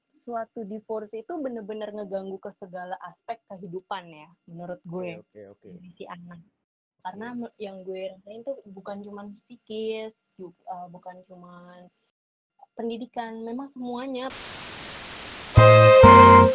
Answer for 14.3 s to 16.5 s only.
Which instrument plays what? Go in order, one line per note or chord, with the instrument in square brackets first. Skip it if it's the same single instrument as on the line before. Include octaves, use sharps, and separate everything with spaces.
[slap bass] A2 [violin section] C5 [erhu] D#5
[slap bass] F#2 A3 B3 [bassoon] A#4 [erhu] C6